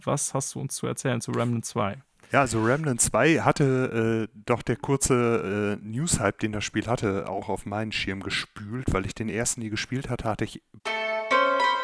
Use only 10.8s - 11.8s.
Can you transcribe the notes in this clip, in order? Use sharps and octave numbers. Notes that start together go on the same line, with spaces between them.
A3 A4
C#4 C5
C5 B5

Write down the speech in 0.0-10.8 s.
Was hast du uns zu erzählen zu Remnant 2? Ja, also Remnant 2 hatte äh, doch der kurze äh, News-Hype, den das Spiel hatte, auch auf meinen Schirm gespült, weil ich den ersten nie gespielt hatte, hatte ich